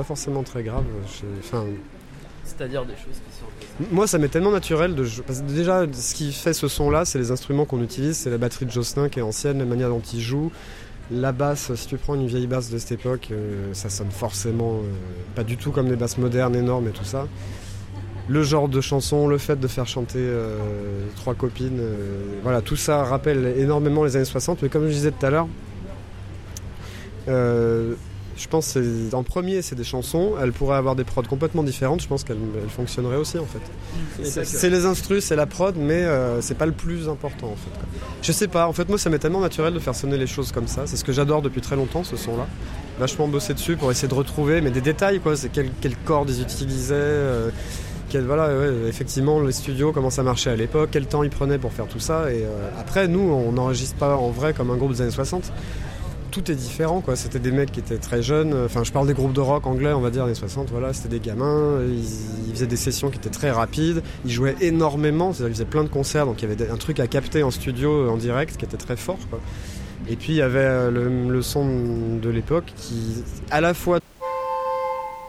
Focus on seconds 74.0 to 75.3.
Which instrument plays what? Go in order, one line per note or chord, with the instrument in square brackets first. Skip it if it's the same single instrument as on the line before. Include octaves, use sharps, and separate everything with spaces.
[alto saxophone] C5 [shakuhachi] A5